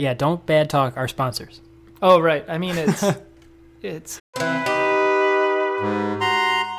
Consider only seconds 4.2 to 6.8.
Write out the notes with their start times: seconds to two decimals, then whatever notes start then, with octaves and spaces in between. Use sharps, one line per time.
4.36 E3 C4 B4
4.66 D#4 G4
5.80 G#2
6.21 F#4 A#5 C6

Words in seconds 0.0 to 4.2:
yeah, don't bad talk our sponsors. Oh right, I mean it's it's